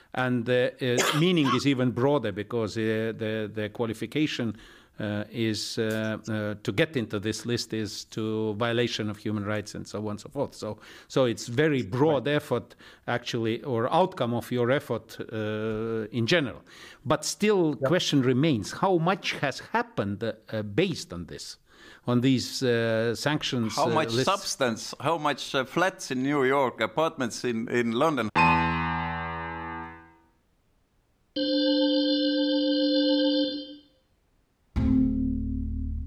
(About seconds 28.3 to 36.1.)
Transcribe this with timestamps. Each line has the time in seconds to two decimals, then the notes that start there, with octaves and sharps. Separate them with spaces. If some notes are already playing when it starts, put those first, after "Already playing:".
28.36 E2 A5 C6 D#7
31.36 D4 C5
34.76 D1 C4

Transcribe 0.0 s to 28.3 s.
and the uh, meaning is even broader because uh, the the qualification uh, is uh, uh, to get into this list is to violation of human rights and so on and so forth. So so it's very broad effort actually or outcome of your effort uh, in general. But still, yep. question remains: How much has happened based on this? On these uh, sanctions. How uh, much substance, how much uh, flats in New York, apartments in, in London